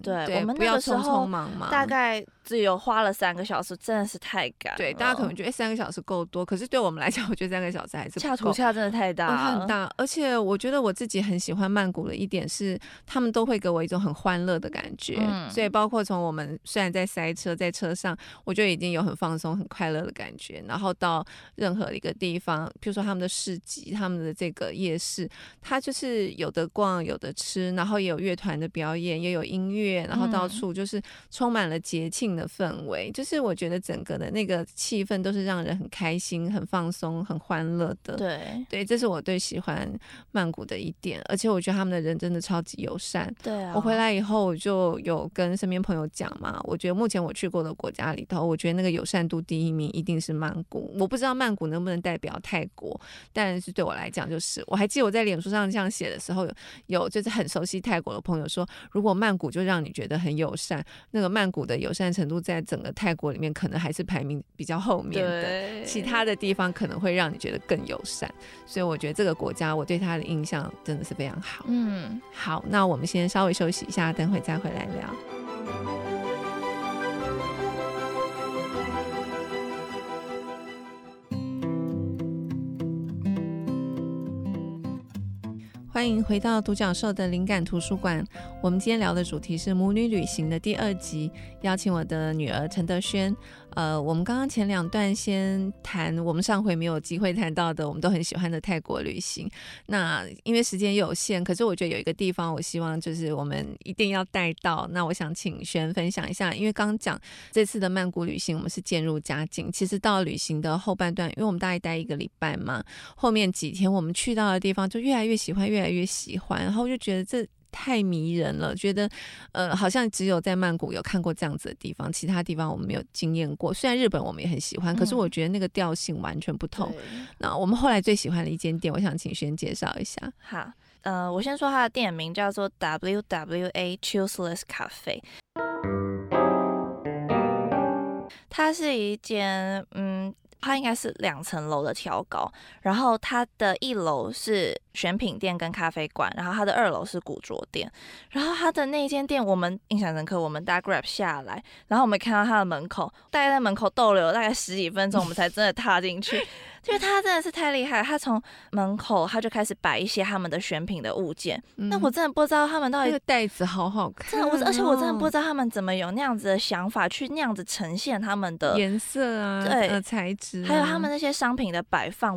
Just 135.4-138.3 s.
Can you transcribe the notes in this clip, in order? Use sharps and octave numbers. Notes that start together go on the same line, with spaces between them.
E4 A#4
G2
F#3 C4 D#4 E4 G4 G#4
D3
B2 G3 A#3 D#5
G3 C#4 D4 G5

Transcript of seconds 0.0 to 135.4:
对，对，我们不要匆匆忙忙，大概。只有花了三个小时，真的是太赶。对，大家可能觉得三个小时够多，可是对我们来讲，我觉得三个小时还是不够。恰图恰真的太大了，哦，很大。而且我觉得我自己很喜欢曼谷的一点是，他们都会给我一种很欢乐的感觉。嗯，所以包括从我们虽然在塞车，在车上，我就已经有很放松、很快乐的感觉。然后到任何一个地方，比如说他们的市集、他们的这个夜市，它就是有的逛、有的吃，然后也有乐团的表演，也有音乐，然后到处就是充满了节庆。的氛围，就是我觉得整个的那个气氛都是让人很开心、很放松、很欢乐的。对对，这是我最喜欢曼谷的一点，而且我觉得他们的人真的超级友善。对啊，我回来以后我就有跟身边朋友讲嘛，我觉得目前我去过的国家里头，我觉得那个友善度第一名一定是曼谷。我不知道曼谷能不能代表泰国，但是对我来讲，就是我还记得我在脸书上这样写的时候，有有就是很熟悉泰国的朋友说，如果曼谷就让你觉得很友善，那个曼谷的友善程程度在整个泰国里面，可能还是排名比较后面的，其他的地方可能会让你觉得更友善，所以我觉得这个国家我对他的印象真的是非常好。嗯，好，那我们先稍微休息一下，等会再回来聊。欢迎回到独角兽的灵感图书馆。我们今天聊的主题是母女旅行的第二集，邀请我的女儿陈德轩。呃，我们刚刚前两段先谈我们上回没有机会谈到的，我们都很喜欢的泰国旅行。那因为时间有限，可是我觉得有一个地方，我希望就是我们一定要带到。那我想请轩分享一下，因为刚讲这次的曼谷旅行，我们是渐入佳境。其实到旅行的后半段，因为我们大概待一个礼拜嘛，后面几天我们去到的地方就越来越喜欢，越来越喜欢，然后就觉得这太迷人了，觉得呃好像只有在曼谷有看过这样子的地方，其他地方我们没有经验过。虽然日本我们也很喜欢，可是我觉得那个调性完全不同。嗯、那我们后来最喜欢的一间店，我想请轩介绍一下。好，呃，我先说它的店名叫做 W W A Chillsless Cafe，